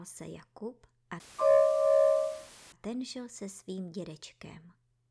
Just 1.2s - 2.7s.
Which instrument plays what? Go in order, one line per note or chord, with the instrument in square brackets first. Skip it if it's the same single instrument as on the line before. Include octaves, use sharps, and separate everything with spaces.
[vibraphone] C#5 D#5 C6 D6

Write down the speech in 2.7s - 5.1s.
ten žil se svým dědečkem.